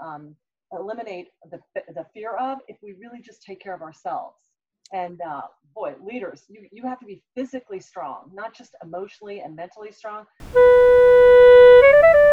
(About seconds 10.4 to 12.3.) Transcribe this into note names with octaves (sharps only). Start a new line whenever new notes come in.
B4
C#5
D5
E5
D5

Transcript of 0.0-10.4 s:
um, eliminate the, the fear of if we really just take care of ourselves and uh, boy leaders you, you have to be physically strong not just emotionally and mentally strong